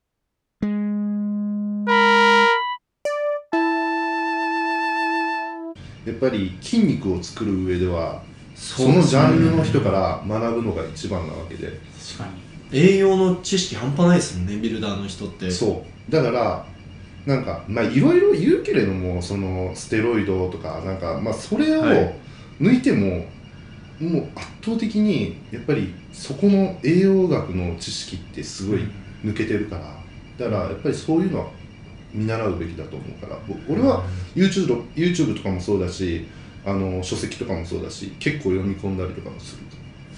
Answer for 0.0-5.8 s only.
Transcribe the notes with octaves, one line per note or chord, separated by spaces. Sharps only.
G#3
A#4 B5
D5
E4 A5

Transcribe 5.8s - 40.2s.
やっぱり筋肉を作る上ではそのジャンルの人から学ぶのが一番なわけで。確かに。栄養の知識半端ないですもんねビルダーの人って。そう。だからなんかまあいろいろ言うけれどもそのステロイドとかなんかまあそれをはい。抜いても、もう圧倒的にやっぱりそこの栄養学の知識ってすごい抜けてるからだからやっぱりそういうのは 見習うべきだと思うからぼ俺は YouTube, YouTube とかもそうだし あの書籍とかもそうだし結構読み込んだりとかもする。